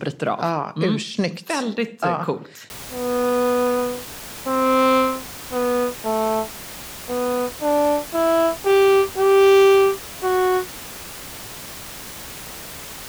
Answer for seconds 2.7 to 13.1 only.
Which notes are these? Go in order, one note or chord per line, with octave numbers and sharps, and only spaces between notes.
B3
C4
B3
A3
B3
D4
E4
G4
G4
F#4